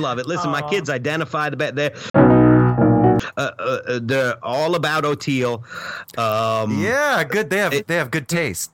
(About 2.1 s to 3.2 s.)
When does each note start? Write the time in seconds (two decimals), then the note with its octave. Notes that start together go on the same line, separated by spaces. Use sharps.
2.14 B1 B2 C#4
2.30 D#4
2.78 B1 A#2
3.04 F#4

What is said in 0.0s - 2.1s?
love it. Listen, my kids identify the bet. They're